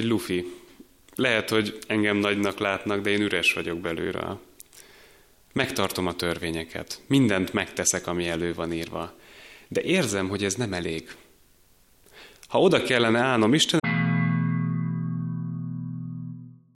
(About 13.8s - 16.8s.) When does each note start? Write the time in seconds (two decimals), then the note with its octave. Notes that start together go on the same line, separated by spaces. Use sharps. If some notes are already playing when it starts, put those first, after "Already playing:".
13.83 B2 E3 A3 G#4 F5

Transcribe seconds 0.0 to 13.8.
lufi. Lehet, hogy engem nagynak látnak, de én üres vagyok belőle. Megtartom a törvényeket, mindent megteszek, ami elő van írva. De érzem, hogy ez nem elég. Ha oda kellene állnom Isten